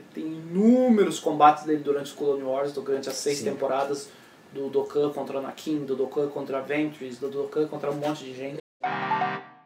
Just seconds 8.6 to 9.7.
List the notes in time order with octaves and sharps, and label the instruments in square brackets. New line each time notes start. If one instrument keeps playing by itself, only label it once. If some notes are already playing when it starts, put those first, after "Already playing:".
[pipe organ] C3 D#3 G3 A#3 [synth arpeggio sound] F#5
[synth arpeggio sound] G#5
G5
A5
F#5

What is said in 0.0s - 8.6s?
tem inúmeros combates dele durante os Clone Wars, durante as seis Sim. temporadas, do Dokkan contra Anakin, do Dokkan contra Ventress, do Dokkan contra um monte de gente.